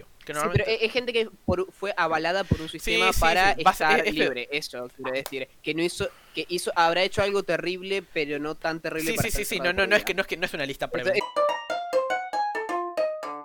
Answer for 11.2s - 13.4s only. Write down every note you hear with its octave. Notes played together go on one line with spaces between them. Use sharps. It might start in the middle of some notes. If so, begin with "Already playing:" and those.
B5
D5
A#5
F5
C5
F#5
G#5
A4
F4
D#5
D3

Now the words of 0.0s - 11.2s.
Que Sí, pero normalmente... es, es gente que por- fue avalada por un sistema sí, para sí, vas- estar es- es- libre, eso quiero decir. Que no hizo, que hizo, habrá hecho algo terrible, pero no tan terrible Sí, para sí, sí, no, no, no es que no es que no es una lista preventiva